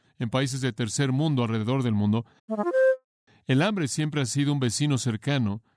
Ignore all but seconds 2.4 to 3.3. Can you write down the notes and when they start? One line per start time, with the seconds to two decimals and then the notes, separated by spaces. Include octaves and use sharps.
2.49 A3
2.57 G#3
2.64 F4
2.72 C5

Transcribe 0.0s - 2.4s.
en países de tercer mundo alrededor del mundo.